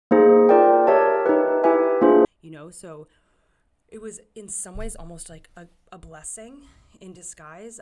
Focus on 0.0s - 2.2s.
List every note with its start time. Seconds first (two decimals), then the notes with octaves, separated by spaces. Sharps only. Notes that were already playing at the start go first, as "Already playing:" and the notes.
0.11 A#3 D#4 G#4 C5
0.49 F4 A#4 D5 G5
0.87 G4 A#4 C#5 E5 A5
1.26 D#4 G4 B4
1.64 E4 G4 B4 E5 G#5
2.01 A#3 D4 F4 G#4 C5